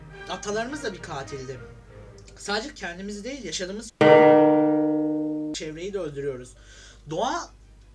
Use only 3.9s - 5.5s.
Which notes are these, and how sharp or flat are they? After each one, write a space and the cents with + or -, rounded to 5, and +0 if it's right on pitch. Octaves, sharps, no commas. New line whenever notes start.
D#3 -35 A#3 +0 A#4 +40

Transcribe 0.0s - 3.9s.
Atalarımız da bir katildi. Sadece kendimizi değil, yaşadığımız